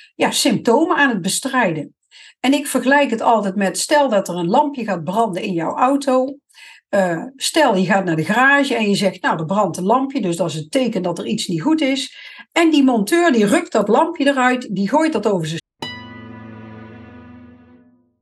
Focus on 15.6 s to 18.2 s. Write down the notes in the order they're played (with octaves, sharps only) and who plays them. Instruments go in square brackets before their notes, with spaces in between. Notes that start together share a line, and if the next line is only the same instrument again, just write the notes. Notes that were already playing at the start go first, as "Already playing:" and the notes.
[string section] F2 B3 [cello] A2 [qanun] B5